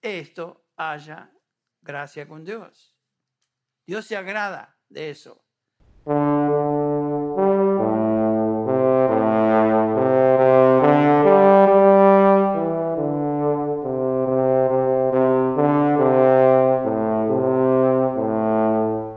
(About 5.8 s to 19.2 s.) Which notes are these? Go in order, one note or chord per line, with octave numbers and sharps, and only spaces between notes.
D3
D3
G3
A2
C3
A2
C3
C3
D3
G3
G3
E3
D3
C3
C3
C3
C3
D3
C3
A2
C3
A2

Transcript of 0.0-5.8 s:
Esto haya gracia con Dios. Dios se agrada de eso.